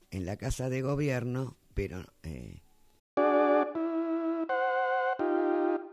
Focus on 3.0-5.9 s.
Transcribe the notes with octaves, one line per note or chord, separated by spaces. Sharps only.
D4 F#4 G#4 D5
E4
C5 F#5
D#4 F4 G4